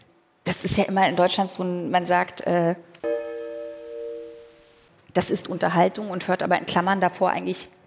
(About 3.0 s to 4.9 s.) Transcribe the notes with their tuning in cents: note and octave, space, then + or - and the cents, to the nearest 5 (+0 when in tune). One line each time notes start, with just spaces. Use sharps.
E4 +0 A#4 +0 D5 +0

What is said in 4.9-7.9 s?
das ist Unterhaltung und hört aber in Klammern davor eigentlich,